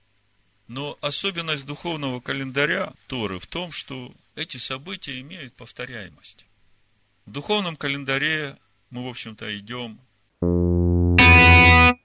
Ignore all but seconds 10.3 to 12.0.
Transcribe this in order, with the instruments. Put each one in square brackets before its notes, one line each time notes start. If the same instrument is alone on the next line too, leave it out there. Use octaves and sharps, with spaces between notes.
[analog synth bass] F2
[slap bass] E2 [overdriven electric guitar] B3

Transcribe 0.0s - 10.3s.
Но особенность духовного календаря Торы в том, что эти события имеют повторяемость. В духовном календаре мы, в общем-то, идем